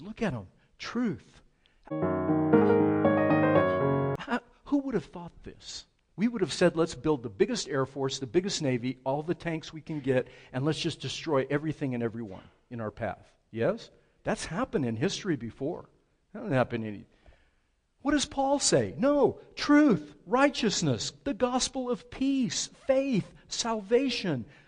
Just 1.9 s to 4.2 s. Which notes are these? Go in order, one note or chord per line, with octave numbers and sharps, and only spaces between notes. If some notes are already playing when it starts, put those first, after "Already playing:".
Already playing: D#3 C#5
F#2
D#3
G#2 A#4
G#4
A#4
D#3
G#2 C#5
D#5
D#3 D#5
C5
F#2 C#5
C#3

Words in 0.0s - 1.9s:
Look at them. Truth.